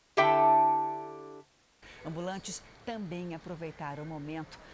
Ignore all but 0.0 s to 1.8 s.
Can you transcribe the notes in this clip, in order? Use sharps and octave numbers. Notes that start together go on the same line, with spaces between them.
D3 E4 G4 A4 E5 G5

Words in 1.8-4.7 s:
Ambulantes também aproveitaram o momento